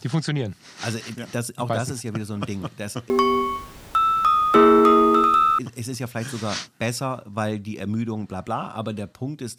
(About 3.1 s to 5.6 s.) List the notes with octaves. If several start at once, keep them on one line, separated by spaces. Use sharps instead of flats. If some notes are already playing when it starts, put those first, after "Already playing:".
Already playing: B3 G4
C#6
E6
D#6
A#3 E4 G#4 E6
D#6
E6
D#6
E6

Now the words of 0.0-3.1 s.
Die funktionieren. Also das, auch das ist ja wieder so ein Ding. Das,